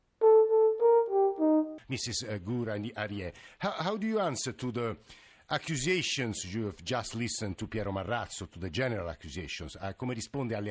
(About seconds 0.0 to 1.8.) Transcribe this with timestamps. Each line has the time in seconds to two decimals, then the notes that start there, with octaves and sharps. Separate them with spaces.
0.22 A4
0.50 A4
0.80 A#4
1.10 G4
1.39 D#4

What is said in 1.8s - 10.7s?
Mrs. Gura Arie. How, how do you answer to the accusations you have just listened to Piero Marrazzo, to the general accusations? Uh, come risponde alle